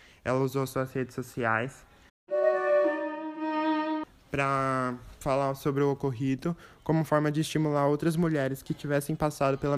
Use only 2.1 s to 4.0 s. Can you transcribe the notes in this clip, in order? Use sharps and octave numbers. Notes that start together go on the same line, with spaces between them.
F#4 D5
D#5
D5
D#4
D#4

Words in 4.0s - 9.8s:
para falar sobre o ocorrido como forma de estimular outras mulheres que tivessem passado pela